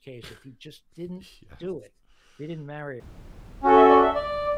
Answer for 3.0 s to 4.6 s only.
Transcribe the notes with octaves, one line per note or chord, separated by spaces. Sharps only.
C#4 F#4 A4
E5
D5
E5
D5